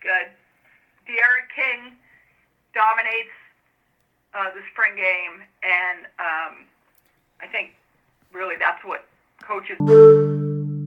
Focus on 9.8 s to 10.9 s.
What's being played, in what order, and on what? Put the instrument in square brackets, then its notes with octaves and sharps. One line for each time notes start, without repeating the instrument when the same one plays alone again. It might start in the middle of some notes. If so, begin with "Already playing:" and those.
Already playing: [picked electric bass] D3 G3 D4
[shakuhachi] A4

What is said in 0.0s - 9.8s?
uh, D'Eriq King dominates uh, the spring game, and um, I think really that's what coaches